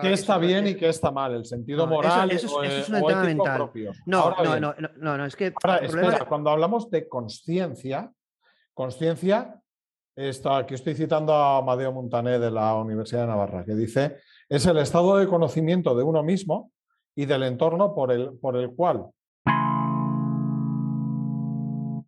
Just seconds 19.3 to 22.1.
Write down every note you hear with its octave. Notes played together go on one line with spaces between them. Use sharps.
C#3 E3 A3 G#5 B5 C6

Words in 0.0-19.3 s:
¿qué es está bien y qué está mal? El sentido No, eso- moral eso es- o, eso es un o tema mental. propio. No, no, no, no, no, no, es que. Ahora, problema- espera, cuando hablamos de conciencia, conciencia, esto, aquí estoy citando a Amadeo Montané de la Universidad de Navarra, que dice, es el estado de conocimiento de uno mismo y del entorno por el, por el cual